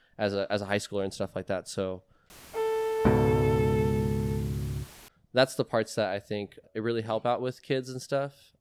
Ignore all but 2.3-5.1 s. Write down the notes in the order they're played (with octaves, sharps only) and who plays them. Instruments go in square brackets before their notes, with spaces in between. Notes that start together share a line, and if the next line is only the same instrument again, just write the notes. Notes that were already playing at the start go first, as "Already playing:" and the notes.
[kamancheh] A4
[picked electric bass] C#2 G#2 B2